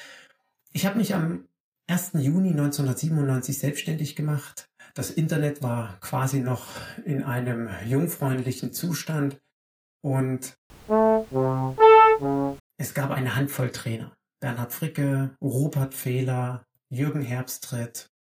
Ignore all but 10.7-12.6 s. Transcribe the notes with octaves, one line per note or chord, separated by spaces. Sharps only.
A3
C3
A4
C#3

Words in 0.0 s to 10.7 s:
Ich habe mich am 1. Juni 1997 selbstständig gemacht. Das Internet war quasi noch in einem jungfreundlichen Zustand und